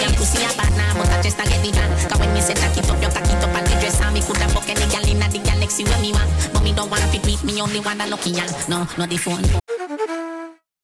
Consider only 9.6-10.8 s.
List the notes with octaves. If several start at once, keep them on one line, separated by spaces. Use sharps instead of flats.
A#4
F#4
D4
A4
E4